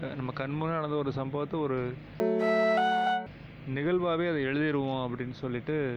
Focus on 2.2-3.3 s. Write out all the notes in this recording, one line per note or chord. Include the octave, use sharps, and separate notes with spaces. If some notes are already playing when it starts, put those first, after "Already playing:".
Already playing: F#3 A3
E5
F#5